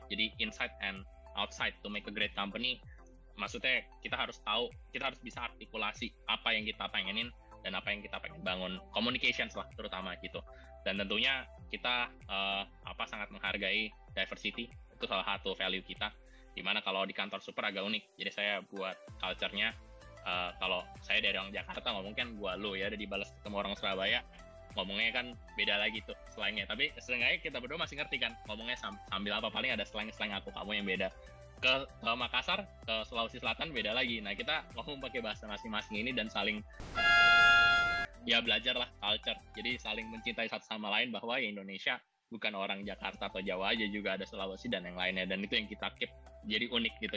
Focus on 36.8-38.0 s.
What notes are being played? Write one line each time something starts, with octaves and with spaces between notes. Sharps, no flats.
F5 G#5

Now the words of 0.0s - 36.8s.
Jadi inside and outside to make a great company. Maksudnya kita harus tahu kita harus bisa artikulasi apa yang kita pengenin dan apa yang kita pengen bangun communications lah terutama gitu. Dan tentunya kita uh, apa sangat menghargai diversity itu salah satu value kita. Di mana kalau di kantor super agak unik. Jadi saya buat culture-nya uh, kalau saya dari orang Jakarta ngomong kan gua lo ya ada dibalas ketemu orang Surabaya ngomongnya kan beda lagi tuh slangnya. Tapi seenggaknya kita berdua masih ngerti kan ngomongnya sambil apa paling ada slang-slang aku kamu yang beda ke, ke Makassar ke Sulawesi Selatan beda lagi. Nah kita ngomong pakai bahasa masing-masing ini dan saling